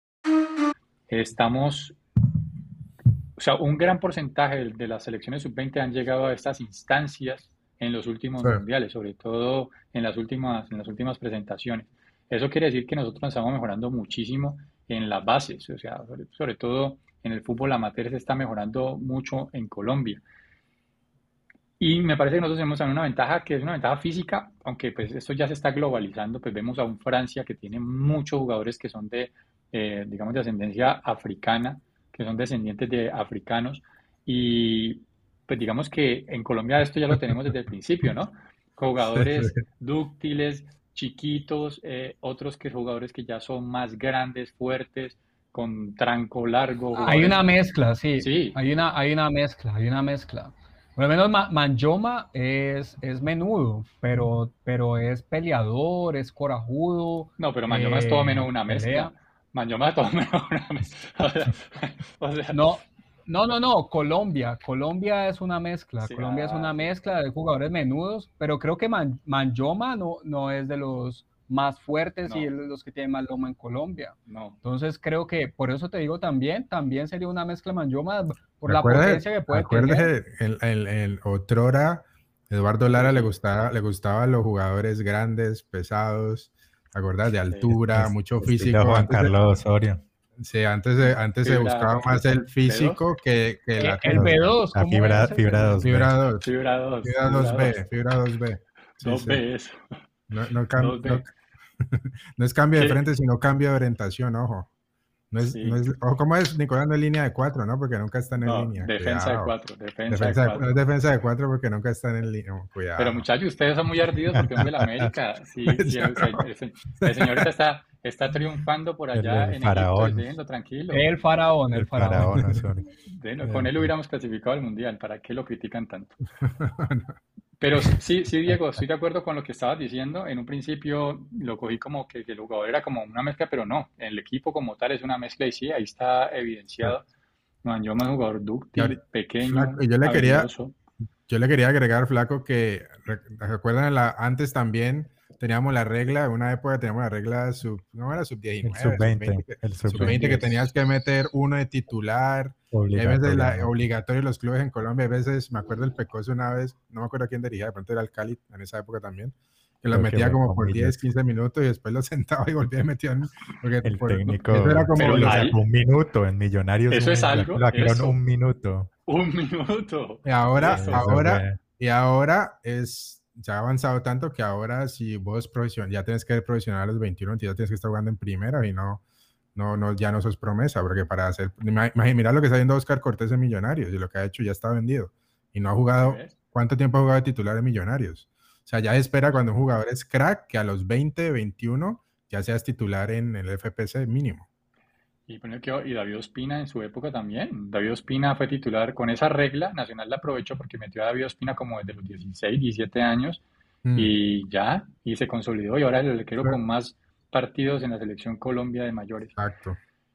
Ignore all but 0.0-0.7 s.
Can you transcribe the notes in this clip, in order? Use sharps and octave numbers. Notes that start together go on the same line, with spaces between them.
D#4
D4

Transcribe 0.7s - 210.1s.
estamos, o sea, un gran porcentaje de las selecciones sub-20 han llegado a estas instancias en los últimos sí. mundiales, sobre todo en las últimas, en las últimas presentaciones. Eso quiere decir que nosotros estamos mejorando muchísimo en las bases, o sea, sobre, sobre todo en el fútbol amateur se está mejorando mucho en Colombia. Y me parece que nosotros tenemos una ventaja que es una ventaja física, aunque pues esto ya se está globalizando, pues vemos a un Francia que tiene muchos jugadores que son de, eh, digamos, de ascendencia africana, que son descendientes de africanos, y pues digamos que en Colombia esto ya lo tenemos desde el principio, ¿no? Jugadores dúctiles, chiquitos, eh, otros que jugadores que ya son más grandes, fuertes, con tranco largo. Hay una mezcla, sí. sí. Hay, una, hay una mezcla, hay una mezcla. Por lo menos Manjoma es, es menudo, pero, pero es peleador, es corajudo. No, pero Manjoma eh, es todo menos una mezcla. Manjoma es todo menos una mezcla. O sea, o sea, no, no, no, no, Colombia. Colombia es una mezcla. Sí, Colombia ah, es una mezcla de jugadores menudos, pero creo que Man, Manjoma no, no es de los más fuertes no. y los que tienen más loma en Colombia. No. Entonces creo que por eso te digo también, también sería una mezcla Manjoma por la potencia que puede tener. En, en, en otrora, Eduardo Lara le gustaba, le gustaban los jugadores grandes, pesados, ¿te acuerdas? De altura, sí, mucho físico. Juan Carlos Osorio. Sí, antes, de, antes se buscaba más el físico que, que la, el B2. La fibra, fibra 2. Fibra 2. Fibra 2. Fibra 2B. Fibra 2B. Sí, 2B, eso. No, no, no, no, es cambio de frente, sino cambio de orientación, ojo. No es, sí. no es, ojo, ¿cómo es Nicolás? No es línea de cuatro, ¿no? Porque nunca están en no, línea. Defensa cuidado. de cuatro. Defensa, defensa de cuatro. No es defensa de cuatro porque nunca están en línea. Cuidado. Pero muchachos, ustedes son muy ardidos porque son de la América. Sí, sí el, el, el, señor está, está triunfando por allá el en faraón. Egipto, déjenlo tranquilo. El faraón, el, faraón. faraón bueno, con él hubiéramos clasificado al mundial. ¿Para qué lo critican tanto? Pero sí, sí, Diego, estoy de acuerdo con lo que estabas diciendo. En un principio lo cogí como que, que, el jugador era como una mezcla, pero no. El equipo como tal es una mezcla y sí, ahí está evidenciado. No, yo más jugador dúctil, pequeño. Yo le quería, yo le quería agregar, Flaco, que recuerdan la, antes también teníamos la regla, en una época teníamos la regla sub, no era sub 19, sub 20, sub 20, el sub 20, sub 20 que tenías que meter uno de titular, obligatorio, a veces la, obligatorio los clubes en Colombia, a veces me acuerdo el Pecoso una vez, no me acuerdo a quién dirigía, de pronto era el Cali en esa época también, que los metía como por 10, 15 minutos y después los sentaba y volvía y metía porque el por, técnico eso era como hay, un minuto en Millonarios eso es algo lo eso, un minuto. Un minuto. Y ahora eso, ahora y ahora es ya ha avanzado tanto que ahora si vos profesional, ya tienes que ser profesional a los 21, ya tienes que estar jugando en primera y no, no, no, ya no sos promesa, porque para hacer, mira lo que está haciendo Oscar Cortés en Millonarios y lo que ha hecho ya está vendido y no ha jugado, ¿cuánto tiempo ha jugado de titular en Millonarios? O sea, ya espera cuando un jugador es crack que a los 20, 21 ya seas titular en el FPC mínimo. Y, y David Ospina en su época también. David Ospina fue titular con esa regla. Nacional la aprovechó porque metió a David Ospina como desde los 16, 17 años mm. y ya, y se consolidó. Y ahora el arquero con más partidos en la selección Colombia de mayores. Exacto.